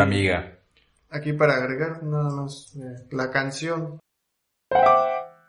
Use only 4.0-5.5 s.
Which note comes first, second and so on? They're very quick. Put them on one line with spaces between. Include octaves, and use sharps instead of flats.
C5 F#5 G5 E5 D6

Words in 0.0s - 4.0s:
amiga? Aquí para agregar nada más eh, la canción,